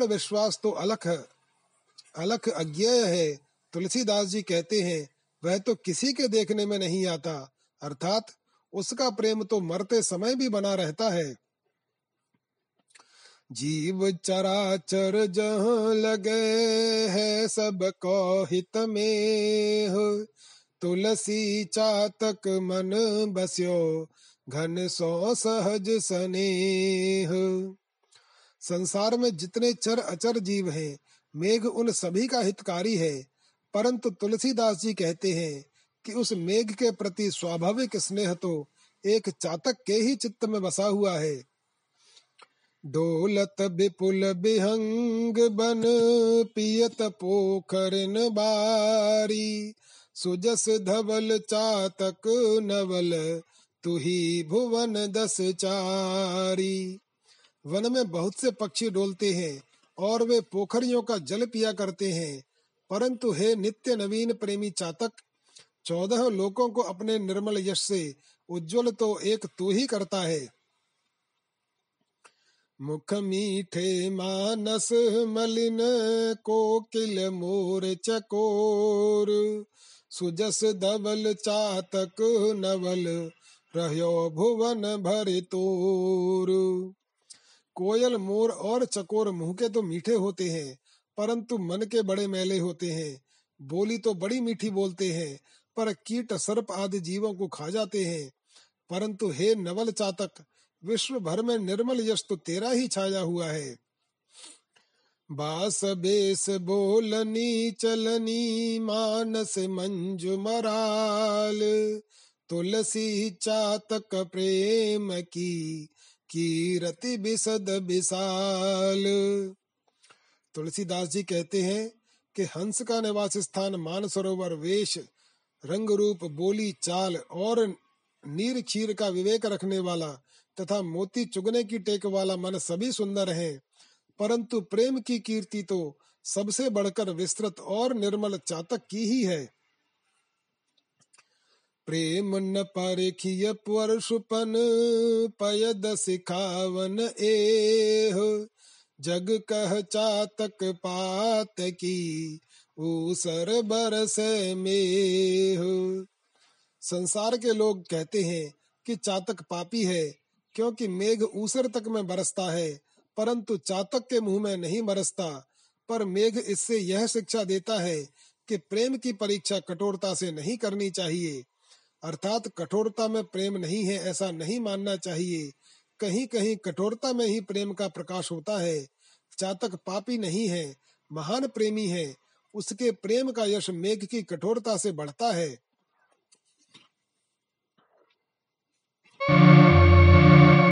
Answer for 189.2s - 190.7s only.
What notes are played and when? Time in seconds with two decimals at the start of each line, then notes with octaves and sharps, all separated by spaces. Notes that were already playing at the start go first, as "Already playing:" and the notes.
Already playing: C#5
189.29 D3 F3
189.71 F2
190.12 D3 F3